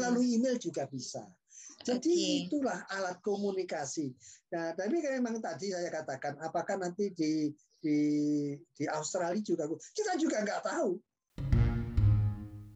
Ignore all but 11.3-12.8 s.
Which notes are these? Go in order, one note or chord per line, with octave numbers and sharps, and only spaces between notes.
C#3
A#2
G#2